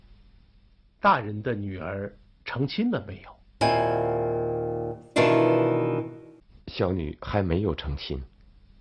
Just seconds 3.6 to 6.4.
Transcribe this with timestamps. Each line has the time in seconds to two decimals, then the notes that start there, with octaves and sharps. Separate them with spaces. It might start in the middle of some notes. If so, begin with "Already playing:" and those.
3.61 D#2 A#2 C4 E4 G#5
5.16 B2 D#3 E3 D4 F4